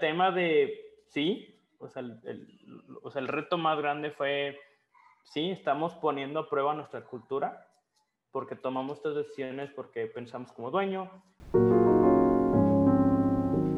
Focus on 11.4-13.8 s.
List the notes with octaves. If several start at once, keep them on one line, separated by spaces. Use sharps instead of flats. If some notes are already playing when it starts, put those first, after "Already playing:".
A#2 F#3 F#4 A#4
F4 G#4
D#4 F#4
C#4 F4
G#2 F3 G#3 C#4
C#4
C4
D#3 F#3